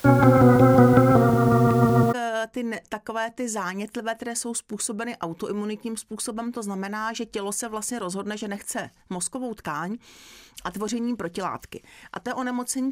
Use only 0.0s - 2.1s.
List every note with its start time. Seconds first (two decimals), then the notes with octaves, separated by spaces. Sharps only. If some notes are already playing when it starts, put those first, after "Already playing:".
0.04 B2 C#4
0.23 B2 C4
0.41 B2 B3
0.59 B2 C4
0.78 B2 B3
0.97 B2 C4
1.15 B2 A#3
1.33 B2
1.52 B2
1.71 B2
1.89 B2